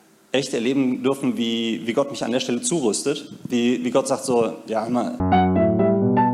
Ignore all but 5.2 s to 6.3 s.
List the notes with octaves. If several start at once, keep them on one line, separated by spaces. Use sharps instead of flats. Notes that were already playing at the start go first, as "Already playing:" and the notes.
Already playing: F#2
F#3 F#5
A2 E5
G3 E5
B2
A5